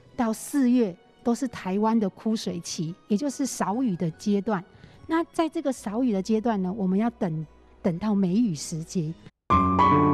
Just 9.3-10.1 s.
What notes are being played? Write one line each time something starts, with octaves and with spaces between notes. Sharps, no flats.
F#2 C6 D6
B5 C#6
D3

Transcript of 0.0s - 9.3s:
到四月都是台湾的枯水期，也就是少雨的阶段。那在这个少雨的阶段呢，我们要等等到梅雨时节，